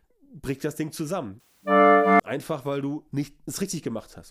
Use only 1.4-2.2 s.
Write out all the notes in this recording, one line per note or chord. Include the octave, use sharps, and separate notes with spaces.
G3 D4 A4 D5 F5
G3 D4 A4 D5 F5